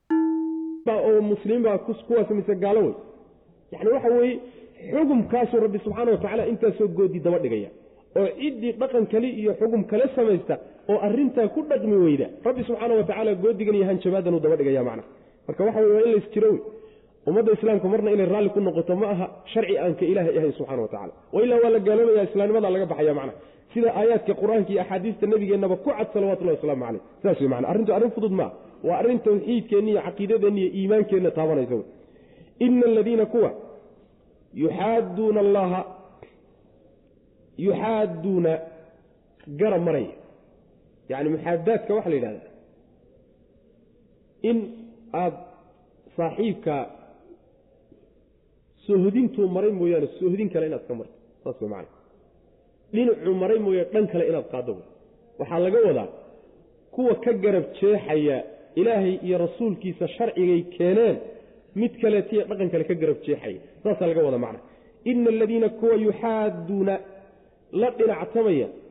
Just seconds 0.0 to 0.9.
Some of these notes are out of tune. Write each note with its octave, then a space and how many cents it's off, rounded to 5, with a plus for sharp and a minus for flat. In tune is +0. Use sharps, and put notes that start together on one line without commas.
E4 -45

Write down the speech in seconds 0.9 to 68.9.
baa oo muslimiin baa kuwaas mise gaalo wey. Yacni waxa weeye xugumkaasuu rabbi subxaana wa tacaala intaasoo goodi daba dhigaya oo ciddii dhaqan kale iyo xugum kale samaysta oo arintaa ku dhaqmi weyda. Rabbi subxaana wa tacaala goodigan iyo hanjabaadan uu daba dhigaya macna. Marka waxa wey waa in lays wey ummadda islaamka marna inay raalli ku noqoto ma aha sharci aanka ilaahay ahayn subxana wa tacala wa ilaa waa la gaaloobaya islaamnimada laga baxaya macna. Sida aayaadka qur'aanka iyo axaadiista nabigeennaba ku cad salawatullahi wasalaamu caleyh saas wey mana arrintu arrin fudud maa waa arrin tawxiidkeenna iyo caqiidadeenna iyo iimaankeenna taabanaysa wey ina aladiina kuwa yuxaaduuna allaha yuxaaduuna garab maraya yacni muxaadaadka waxaa la yidhahdaa in aada saaxiibka soohodintuu maray mooyaane soohodin kale inaad ka marto. Saas macana dhinacuu maray mooye dhan kale inaad qaaddo waxaa laga wadaa kuwa ka garab jeexaya ilaahay iyo rasuulkiisa sharcigay keeneen mid kaleetiyo dhaqan kale ka garab jeexaya. Saasaa laga wada macna. Ina aladiina kuwa yuxaaduuna la dhinactamaya